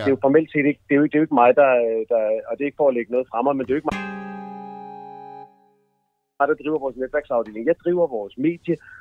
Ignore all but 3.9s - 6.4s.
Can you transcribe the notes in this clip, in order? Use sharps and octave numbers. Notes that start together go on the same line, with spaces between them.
C#3 G3 G4 G#4 C5 G5 G#5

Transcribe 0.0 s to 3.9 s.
Det er jo formelt set ikke, det er jo, ikke- det er jo ikke mig, der, der, og det er ikke for at lægge noget frem, men det er jo ikke